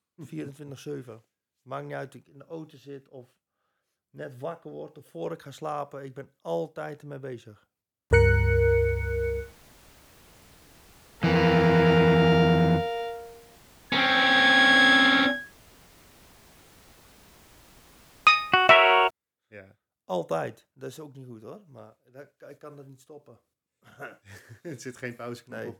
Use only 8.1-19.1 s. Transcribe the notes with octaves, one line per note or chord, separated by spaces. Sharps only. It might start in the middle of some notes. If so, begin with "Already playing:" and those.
C#2 G2 A#4 F#6 C#7
F2 E3 A#4 F5
C4 C#4 G#6
D#6
F#4
F#4 A#4 C#5 E5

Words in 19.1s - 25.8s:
Ja. Altijd. Dat is ook niet goed hoor, maar dat, ik kan dat niet stoppen. het zit geen pauzeknop Nee, op.